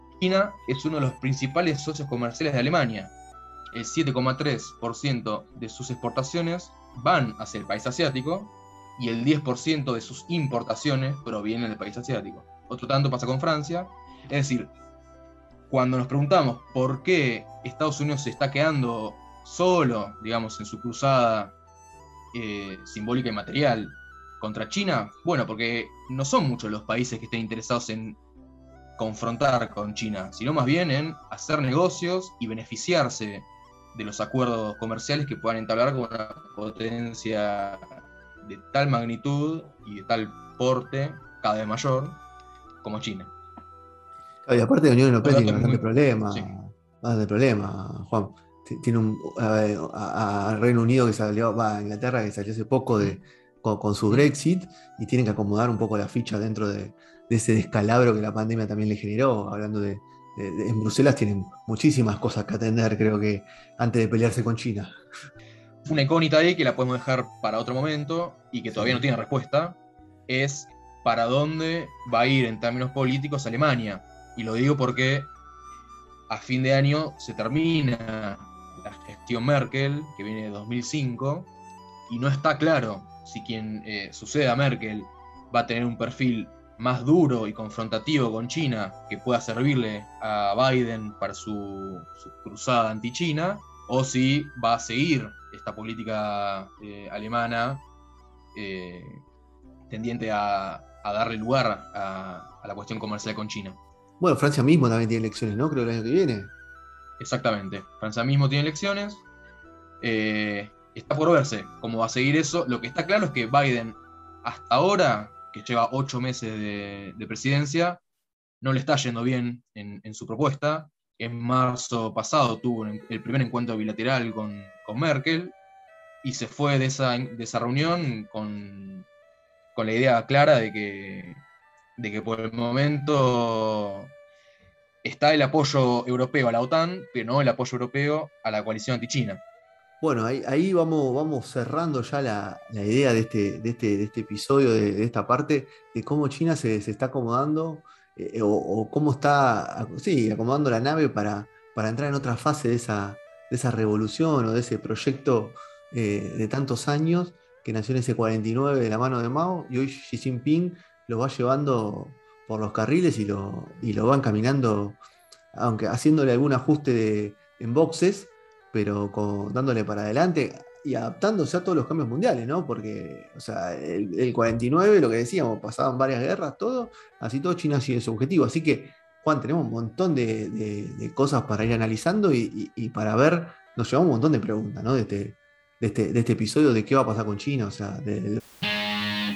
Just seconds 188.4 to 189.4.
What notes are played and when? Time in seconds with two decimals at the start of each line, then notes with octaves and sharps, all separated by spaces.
188.63 G#3 D#4